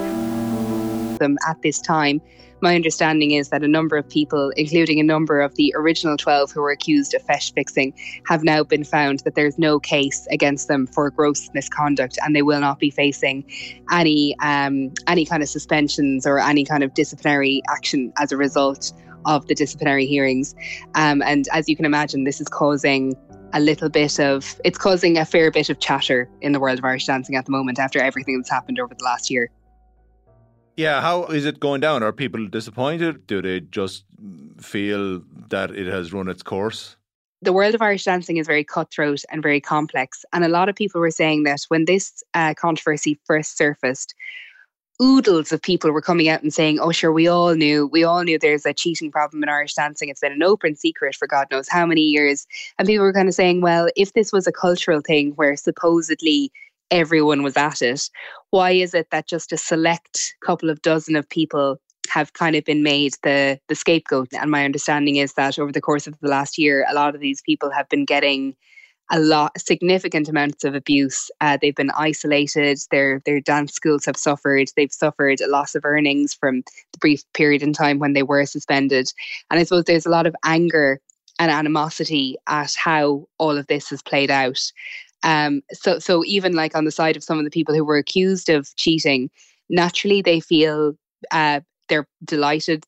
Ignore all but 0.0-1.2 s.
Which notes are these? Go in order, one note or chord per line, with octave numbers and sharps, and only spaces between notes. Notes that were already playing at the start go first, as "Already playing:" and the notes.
Already playing: G3 E4
A#2
A#2
A3
E4
A#2